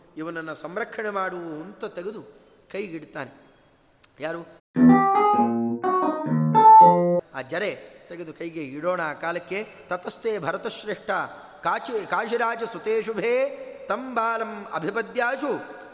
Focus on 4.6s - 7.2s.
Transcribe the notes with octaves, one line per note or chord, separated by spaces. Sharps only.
E2
G4
G#4
A#2
F#4
D#4
D#2
A4
F3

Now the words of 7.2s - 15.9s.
ಆ ಜರೆ ತೆಗೆದು ಕೈಗೆ ಇಡೋಣ ಆ ಕಾಲಕ್ಕೆ. ತತಸ್ಥೆ ಭರತಶ್ರೇಷ್ಠ. ಕಾಚಿ, ಕಾಶಿರಾಜ ಸುತೇಶುಭೇ ತಂಬಾಲಂ ಅಭಿಪದ್ಯಾಶು